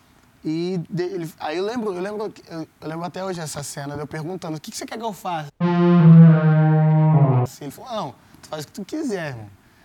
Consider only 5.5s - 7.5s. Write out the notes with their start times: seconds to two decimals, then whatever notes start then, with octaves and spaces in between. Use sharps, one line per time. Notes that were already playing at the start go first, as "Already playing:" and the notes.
5.60 F3
6.00 D#3
6.04 E3
6.27 D#3
7.13 C#3
7.22 C3
7.30 B2